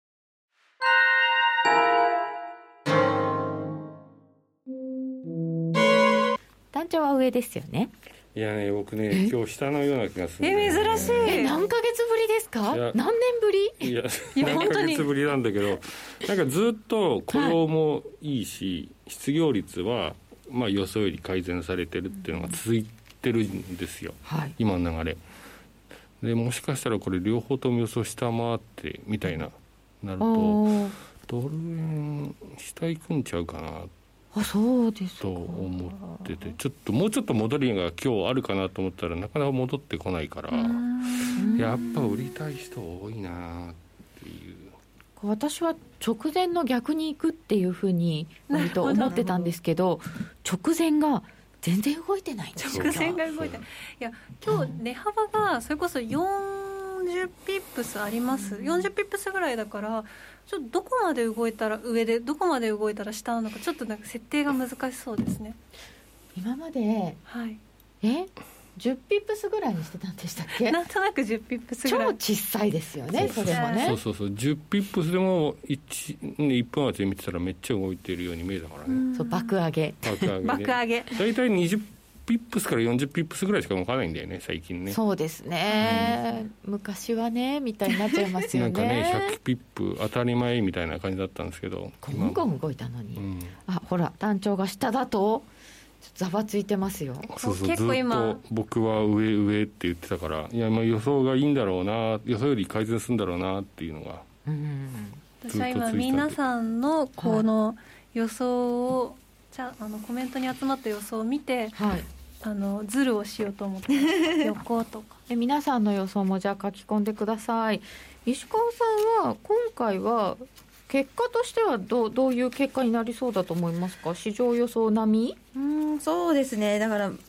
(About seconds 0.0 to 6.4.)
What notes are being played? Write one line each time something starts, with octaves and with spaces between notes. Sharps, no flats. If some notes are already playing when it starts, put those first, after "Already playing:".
C5 A#5 F#6 G6
E4 F4 G#4 A#4 G#5
G#2 D#3 F3 A3 C4 C#4
C4
E3
A3 B4 C#5 C6